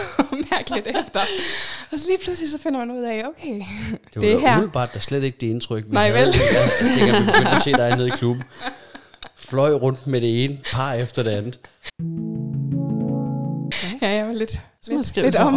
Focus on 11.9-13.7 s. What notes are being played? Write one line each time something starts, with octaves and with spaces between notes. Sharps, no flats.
E3
A3
C#3
C#3
E3 C#4
A3
B3
C#3 C#4
C#3
E3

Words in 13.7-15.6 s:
Ja, jeg var lidt, lidt, lidt om.